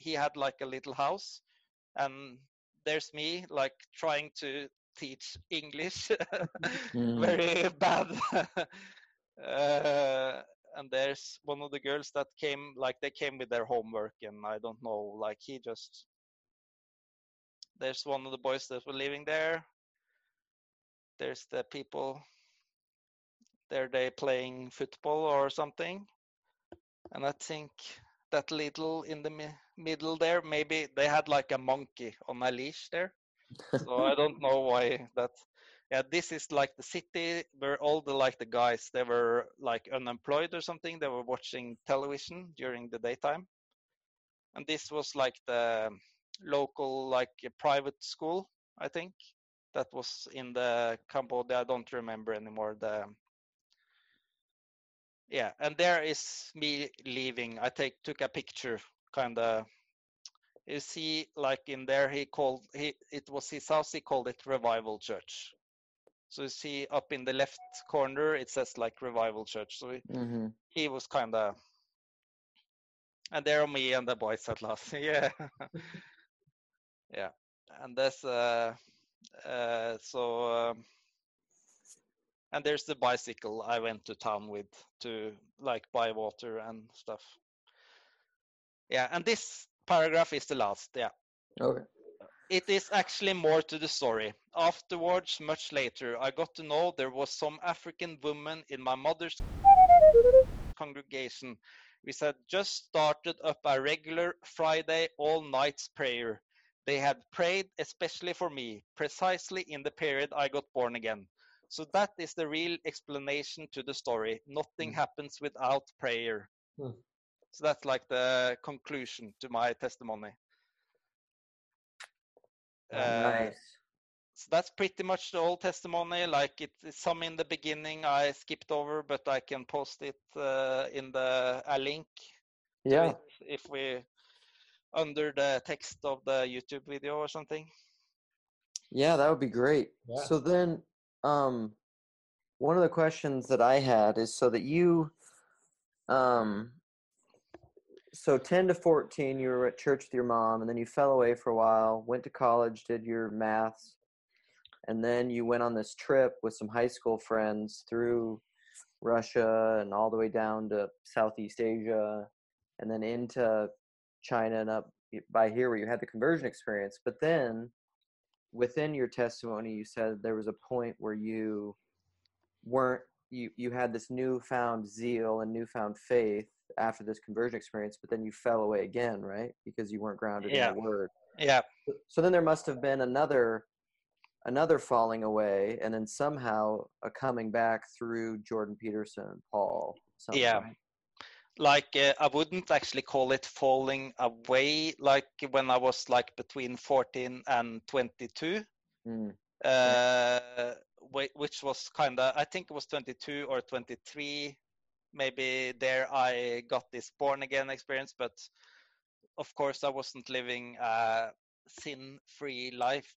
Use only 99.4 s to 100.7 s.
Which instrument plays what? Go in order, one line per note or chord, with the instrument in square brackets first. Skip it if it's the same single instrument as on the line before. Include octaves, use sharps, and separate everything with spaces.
[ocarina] G5
F#5
F5
D#5
A#4
B4
C5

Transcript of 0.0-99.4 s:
He had like a little house, and there's me like trying to teach English, Mm. very bad. uh, and there's one of the girls that came like they came with their homework and i don't know like he just there's one of the boys that were living there there's the people there they playing football or something. And i think that little in the mi- middle there maybe they had like a monkey on a leash there. So i don't know why that yeah this is like the city where all the like the guys they were like unemployed or something. They were watching television during the daytime. And this was like the local like private school i think that was in the cambodia i don't remember anymore the yeah and there is me leaving. I take took a picture kind of you see like in there he called he it was his house he called it revival church. So you see up in the left corner it says like revival church. So he, hmm he was kind of and there are me and the boys at last. Yeah. Yeah. And that's uh so um, and there's the bicycle i went to town with to like buy water and stuff yeah and this paragraph is the last yeah Okay. it is actually more to the story. Afterwards, much later, I got to know there was some African woman in my mother's